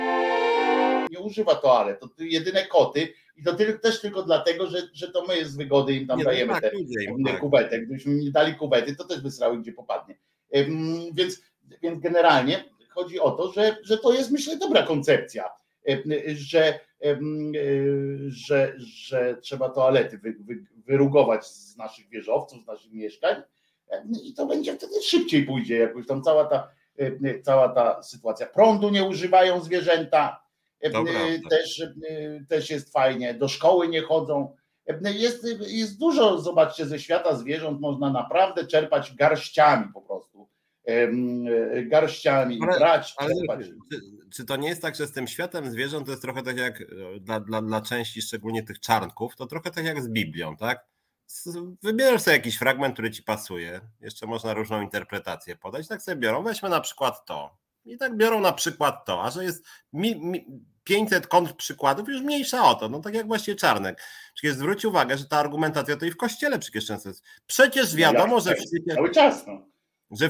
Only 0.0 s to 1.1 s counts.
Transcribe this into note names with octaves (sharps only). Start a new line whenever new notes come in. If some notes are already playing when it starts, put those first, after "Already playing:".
Already playing: C4 F4 A4
A#4
C4 D#4 F#4 A4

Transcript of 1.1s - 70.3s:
nie używa toalet, to jedyne koty i to też tylko dlatego, że, że to my z wygody im tam nie, dajemy tak, te tak. kubetek, gdybyśmy nie dali kubety, to też by srały gdzie popadnie. Więc, więc generalnie chodzi o to, że, że to jest myślę dobra koncepcja, że, że, że trzeba toalety wy, wy, wyrugować z naszych wieżowców, z naszych mieszkań i to będzie wtedy szybciej pójdzie, jakoś tam cała ta cała ta sytuacja. Prądu nie używają zwierzęta, Dobra, też, też jest fajnie, do szkoły nie chodzą. Jest, jest dużo, zobaczcie, ze świata zwierząt można naprawdę czerpać garściami po prostu. Garściami, ale, brać, ale, czy, czy, to nie jest tak, że z tym światem zwierząt to jest trochę tak jak dla, dla, dla części, szczególnie tych czarnków, to trochę tak jak z Biblią, tak? Wybierasz sobie jakiś fragment, który ci pasuje. Jeszcze można różną interpretację podać. Tak sobie biorą. Weźmy na przykład to. I tak biorą na przykład to, a że jest mi, mi 500 kontrprzykładów, już mniejsza o to. No tak jak właśnie Czarnek. Przecież zwróć uwagę, że ta argumentacja to i w kościele przecież często jest. Przecież no wiadomo, że w świecie, cały czas, no. Że